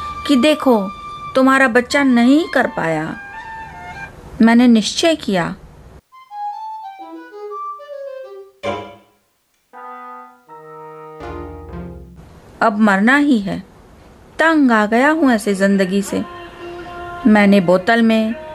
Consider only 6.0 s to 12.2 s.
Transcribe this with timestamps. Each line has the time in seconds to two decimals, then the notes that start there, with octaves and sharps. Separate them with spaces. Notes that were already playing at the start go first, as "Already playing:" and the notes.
6.12 C6
6.30 G#5
6.51 A5
6.82 G5
7.00 E4
7.14 B4
7.30 G#4
7.50 D6
7.78 D5
7.91 C#5
8.05 C5
8.23 G4
8.64 E4 F4 G#4 C5 D5
9.73 B3 G5 A5 F6
10.49 D#3 A#5 E6 A#6
11.20 B1 E2 D4 F4 G#4
11.68 C2 F3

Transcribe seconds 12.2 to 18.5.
अब मरना ही है। तंग आ गया हूँ ऐसे ज़िंदगी से। मैंने बोतल में